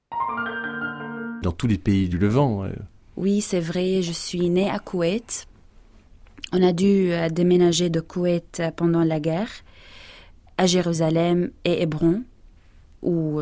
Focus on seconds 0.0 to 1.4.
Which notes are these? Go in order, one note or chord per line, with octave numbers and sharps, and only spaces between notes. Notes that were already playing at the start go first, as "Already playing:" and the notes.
A#5
C6
A#3 D6
F6
A#3 G6
D3 G6
D3 F6
A#3
A#3